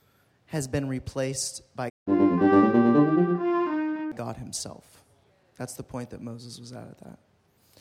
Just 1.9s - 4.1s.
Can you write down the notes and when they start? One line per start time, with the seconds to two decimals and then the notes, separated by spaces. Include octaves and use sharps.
2.08 G2 F4
2.19 G2
2.30 F2
2.41 G2 G4
2.52 G2
2.62 A2
2.73 A#2 G4
2.84 A#2
2.94 D3
3.06 D#3
3.16 F3
3.27 F3
3.38 F4
3.69 D#4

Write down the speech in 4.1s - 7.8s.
God Himself. That's the point that Moses was at at that.